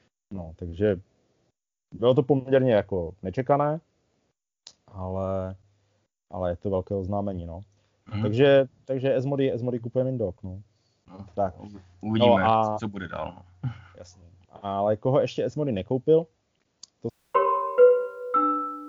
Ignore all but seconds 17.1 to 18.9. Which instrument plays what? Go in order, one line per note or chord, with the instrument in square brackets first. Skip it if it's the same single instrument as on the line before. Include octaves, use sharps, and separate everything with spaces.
[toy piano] G4 A#4 C#5 B5 C6
B4
D4 E6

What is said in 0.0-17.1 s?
No, takže bylo to poměrně jako nečekané, ale, ale je to velké oznámení, no. Mm. Takže, takže Esmody, Esmody kupuje Mindok, no. no. Tak. Uvidíme, no a, co bude dál. No. Jasně. Ale koho ještě Esmody nekoupil, to